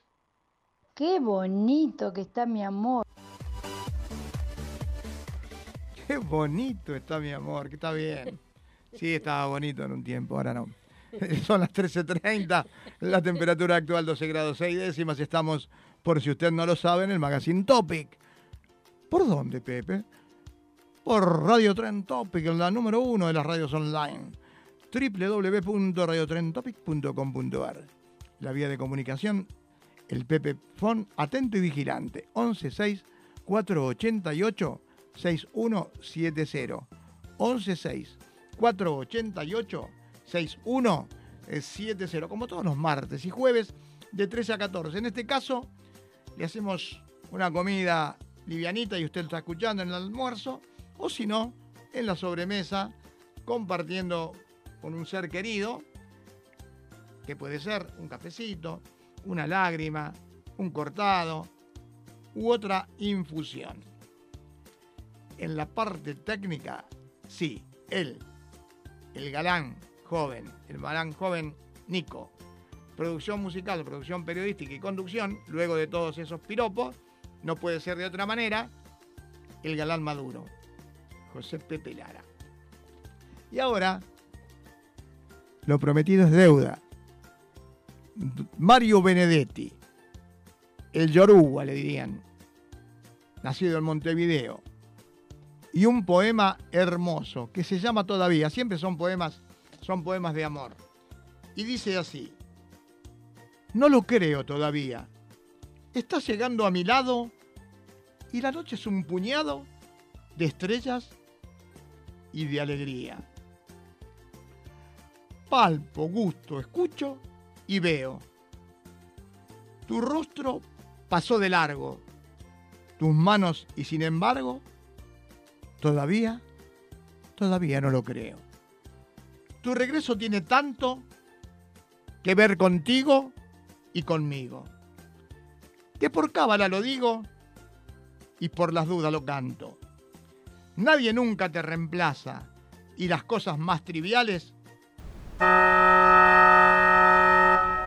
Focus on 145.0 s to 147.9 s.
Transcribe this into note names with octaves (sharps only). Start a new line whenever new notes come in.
F#3 D#5 A5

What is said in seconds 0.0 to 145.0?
Qué bonito que está mi amor. Qué bonito está mi amor, que está bien. Sí, estaba bonito en un tiempo, ahora no. Son las 13.30, la temperatura actual 12 grados 6 décimas. Estamos, por si usted no lo sabe, en el Magazine Topic. ¿Por dónde, Pepe? Por Radio Tren Topic, la número uno de las radios online. www.radiotrentopic.com.ar La vía de comunicación, el Pepe Fon, atento y vigilante. 116 488 6170. 116 488 6170. Como todos los martes y jueves, de 13 a 14. En este caso, le hacemos una comida livianita y usted está escuchando en el almuerzo, o si no, en la sobremesa, compartiendo con un ser querido, que puede ser un cafecito, una lágrima, un cortado u otra infusión. En la parte técnica, sí, él, el galán joven, el galán joven Nico. Producción musical, producción periodística y conducción, luego de todos esos piropos, no puede ser de otra manera, el galán maduro, José Pepe Lara. Y ahora, lo prometido es deuda. Mario Benedetti, el Yoruba le dirían, nacido en Montevideo, y un poema hermoso que se llama Todavía, siempre son poemas, son poemas de amor. Y dice así: No lo creo todavía. Estás llegando a mi lado y la noche es un puñado de estrellas y de alegría. Palpo, gusto, escucho y veo. Tu rostro pasó de largo, tus manos y sin embargo, todavía, todavía no lo creo. Tu regreso tiene tanto que ver contigo y conmigo, que por cábala lo digo y por las dudas lo canto. Nadie nunca te reemplaza y las cosas más triviales